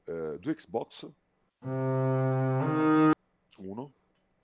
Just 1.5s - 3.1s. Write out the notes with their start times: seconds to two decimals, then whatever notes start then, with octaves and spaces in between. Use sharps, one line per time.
1.65 C3
2.62 D#3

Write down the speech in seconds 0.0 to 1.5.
Eh, due Xbox,